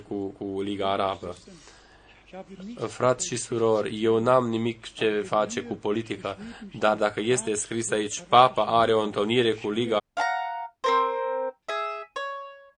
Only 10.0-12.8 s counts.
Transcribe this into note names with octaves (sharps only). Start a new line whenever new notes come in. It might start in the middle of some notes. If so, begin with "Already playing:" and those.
F5 F#5 A5 A#5
C4 A#4 C5
G#4 E5
C#5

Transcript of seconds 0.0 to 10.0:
cu, cu Liga Arabă Frați și surori, eu n-am nimic ce face cu politica, dar dacă este scris aici, Papa are o întâlnire cu Liga